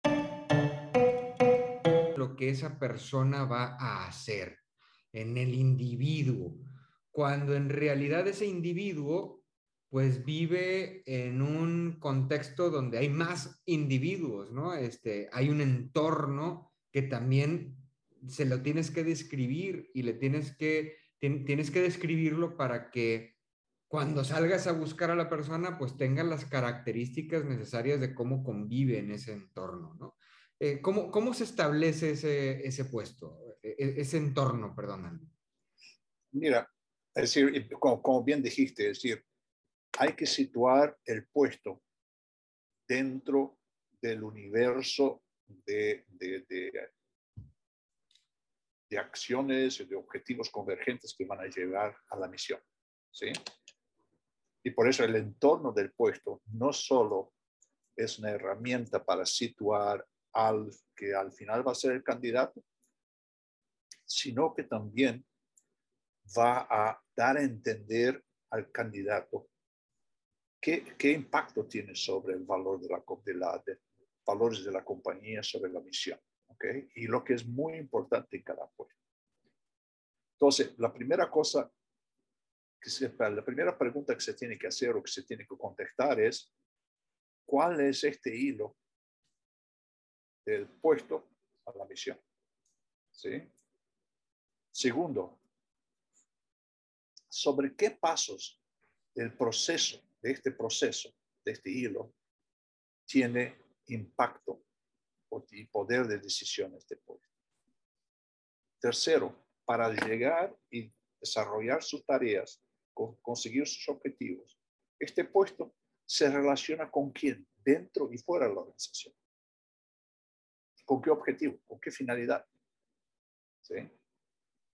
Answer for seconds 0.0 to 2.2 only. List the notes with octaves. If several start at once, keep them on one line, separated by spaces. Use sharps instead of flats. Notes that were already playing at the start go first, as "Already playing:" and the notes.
D4 A5
D3 A5
B3
B3
E3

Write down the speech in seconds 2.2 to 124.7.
lo que esa persona va a hacer, en el individuo, cuando en realidad ese individuo pues vive en un contexto donde hay más individuos, ¿no? Este, hay un entorno que también se lo tienes que describir y le tienes que, tienes que describirlo para que cuando salgas a buscar a la persona, pues tenga las características necesarias de cómo convive en ese entorno, ¿no? Eh, ¿cómo, ¿cómo, se establece ese, ese puesto, e, e, ese entorno, perdón? Mira, es decir, como, bien dijiste, es decir, hay que situar el puesto dentro del universo de, de acciones y de objetivos convergentes que van a llevar a la misión. ¿sí? Y por eso el entorno del puesto no solo es una herramienta para situar al que al final va a ser el candidato, sino que también va a dar a entender al candidato qué, qué impacto tiene sobre el valor de la, de valores de la compañía, sobre la misión. ¿Okay? Y lo que es muy importante en cada puesto. Entonces, la primera cosa la primera pregunta que se tiene que hacer o que se tiene que contestar es, ¿cuál es este hilo del puesto a la misión? ¿Sí? Segundo, ¿sobre qué pasos del proceso, de este proceso, de este hilo, tiene impacto y poder de decisión este puesto. Tercero, para llegar y desarrollar sus tareas, conseguir sus objetivos, este puesto se relaciona con quién, dentro y fuera de la organización. ¿Con qué objetivo? ¿Con qué finalidad? ¿Sí?